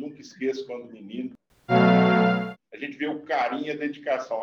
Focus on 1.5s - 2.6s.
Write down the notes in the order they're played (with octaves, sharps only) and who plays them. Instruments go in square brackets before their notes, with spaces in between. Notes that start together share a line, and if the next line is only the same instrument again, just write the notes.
[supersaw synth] B2 F#3 A3 F5